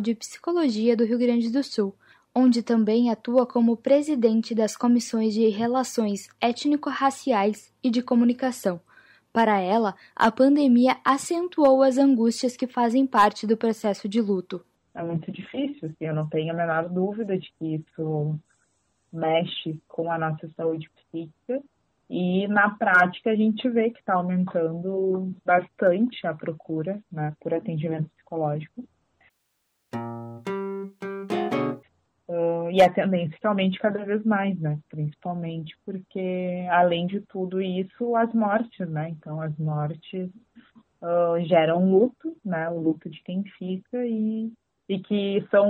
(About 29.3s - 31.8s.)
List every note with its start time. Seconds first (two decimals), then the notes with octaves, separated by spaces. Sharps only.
29.93 A#2
30.47 G3
31.02 G3
31.30 G#3 F4 F#5
31.51 B2 D3 G#4 C#5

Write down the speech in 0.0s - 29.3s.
de Psicologia do Rio Grande do Sul onde também atua como presidente das comissões de relações étnico-raciais e de comunicação. Para ela, a pandemia acentuou as angústias que fazem parte do processo de luto. É muito difícil, assim, eu não tenho a menor dúvida de que isso mexe com a nossa saúde psíquica e na prática a gente vê que está aumentando bastante a procura né, por atendimento psicológico.